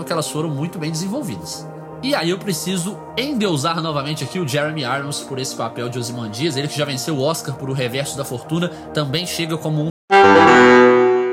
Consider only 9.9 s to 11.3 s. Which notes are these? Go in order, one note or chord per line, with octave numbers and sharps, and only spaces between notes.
G3
G2
E3
B2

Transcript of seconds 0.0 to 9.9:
que elas foram muito bem desenvolvidas. E aí eu preciso endeusar novamente aqui o Jeremy Irons por esse papel de Ozymandias, ele que já venceu o Oscar por O Reverso da Fortuna, também chega como um